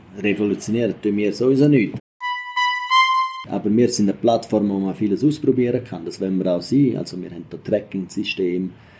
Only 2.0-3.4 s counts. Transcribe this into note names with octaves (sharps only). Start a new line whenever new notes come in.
B5
B5
C6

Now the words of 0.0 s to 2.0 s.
revolutionieren tun wir sowieso nicht.